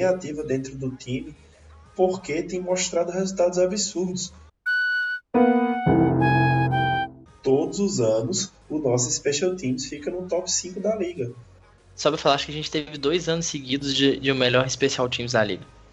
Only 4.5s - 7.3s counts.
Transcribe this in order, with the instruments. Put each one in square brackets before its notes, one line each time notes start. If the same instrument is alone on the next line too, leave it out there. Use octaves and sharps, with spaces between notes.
[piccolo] F#6
[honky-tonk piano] A#3 B3 [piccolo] F#5
[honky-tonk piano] F1 C2 E3
[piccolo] G#5
G5